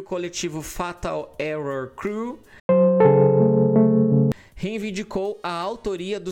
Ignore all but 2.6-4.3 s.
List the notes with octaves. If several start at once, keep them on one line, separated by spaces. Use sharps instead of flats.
F#3 C5
A4
C#3 G#4
A3
A3
C#3